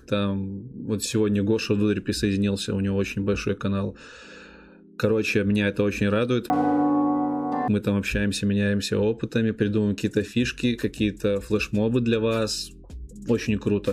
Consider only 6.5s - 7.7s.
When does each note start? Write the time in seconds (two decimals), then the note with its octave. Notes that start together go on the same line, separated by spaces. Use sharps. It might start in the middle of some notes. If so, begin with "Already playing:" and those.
Already playing: F#2 D3 F#3 B3 C#4
7.51 F#3 C4 D4